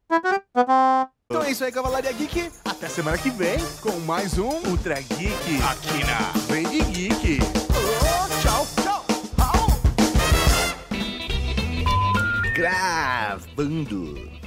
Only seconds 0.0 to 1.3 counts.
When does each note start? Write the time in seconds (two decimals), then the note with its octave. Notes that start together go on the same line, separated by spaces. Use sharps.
0.11 E4
0.24 F#4
0.31 G4
0.56 B3
0.68 C4